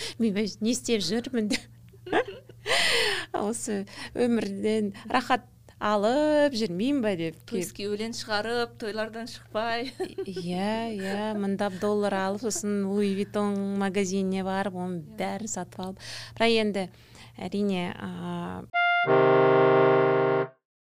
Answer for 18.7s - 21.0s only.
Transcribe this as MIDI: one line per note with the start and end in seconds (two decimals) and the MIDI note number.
18.74 19.03 77
19.06 20.42 48
19.06 20.42 51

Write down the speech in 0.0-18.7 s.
Мен не істеп жүрмін осы өмірден рахат алып жүрмеймін ба деп төске өлең шығарып тойлардан шықпай. Иә иә мыңдап доллар алып сосын луи витон магазиніне барып оның бәрін сатып алып бірақ енді әрине